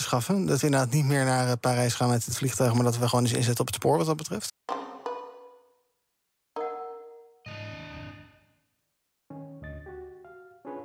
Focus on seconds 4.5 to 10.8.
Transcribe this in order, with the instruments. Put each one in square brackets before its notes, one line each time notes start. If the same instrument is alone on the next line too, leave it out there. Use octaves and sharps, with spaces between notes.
[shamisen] C#3 G3 C4
B4
[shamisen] D#4 [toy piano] A#4 F#5
[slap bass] G#2 C#3 E3 [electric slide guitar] D4 D#5
[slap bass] D#2
G#1 F2 C3
[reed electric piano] D#3 C#4
D2 D#5 A6
F#4 G4
F5
C#4 D4 F4 G#4 B4 C#5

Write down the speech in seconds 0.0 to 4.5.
schaffen? Dat we inderdaad niet meer naar eh, Parijs gaan met het vliegtuig... maar dat we gewoon eens inzetten op het spoor wat dat betreft?